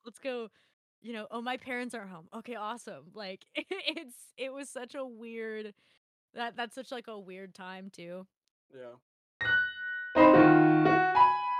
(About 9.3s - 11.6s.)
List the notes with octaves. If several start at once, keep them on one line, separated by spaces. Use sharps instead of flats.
F#6 A#6
C4 D#4 C5 B5
D#3 F4 F#4
F#4
G#5 B5